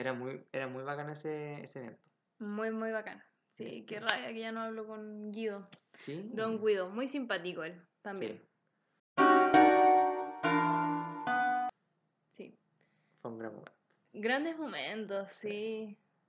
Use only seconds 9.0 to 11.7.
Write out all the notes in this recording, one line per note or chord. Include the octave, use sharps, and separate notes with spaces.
A#3 C#4 D#4 F#4 G4
D4 D#4 F#4 A#4 D5 F#5
E3 D4 F4 A#4
B3